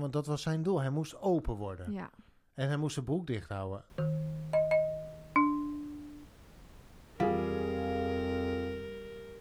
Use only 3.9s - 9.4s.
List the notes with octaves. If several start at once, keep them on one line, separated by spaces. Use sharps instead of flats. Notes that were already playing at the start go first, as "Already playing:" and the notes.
D#3
D#5
D#5
D4
F2 G3 F4 G#4 A#4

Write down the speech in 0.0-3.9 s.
Want dat was zijn doel. Hij moest open worden. Ja. En hij moest zijn broek dicht houden.